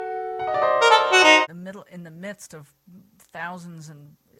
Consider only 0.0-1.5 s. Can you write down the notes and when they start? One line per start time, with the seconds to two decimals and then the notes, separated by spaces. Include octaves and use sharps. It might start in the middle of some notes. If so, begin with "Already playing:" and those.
Already playing: F#4 A4
0.39 F#5
0.47 D#5
0.54 D5
0.62 C5 D#5
0.81 A#4
0.91 A4
1.12 F#4
1.22 D#4 C5 D#5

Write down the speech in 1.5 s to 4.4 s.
the middle, in the midst of thousands and